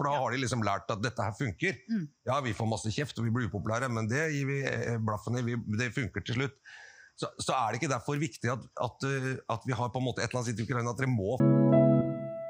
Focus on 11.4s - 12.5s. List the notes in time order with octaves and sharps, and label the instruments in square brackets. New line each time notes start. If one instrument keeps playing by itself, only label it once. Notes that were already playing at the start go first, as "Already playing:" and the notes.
Already playing: [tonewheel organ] C#3 G#3 B3 E4 [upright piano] C#5
[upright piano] E5